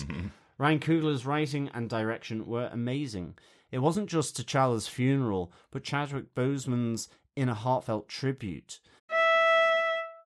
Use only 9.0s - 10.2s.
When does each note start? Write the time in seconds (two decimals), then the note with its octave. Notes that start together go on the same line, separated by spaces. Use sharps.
9.11 E5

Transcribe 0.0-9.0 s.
Mm-hmm. Ryan Coogler's writing and direction were amazing. It wasn't just T'Challa's funeral, but Chadwick Boseman's in a heartfelt tribute.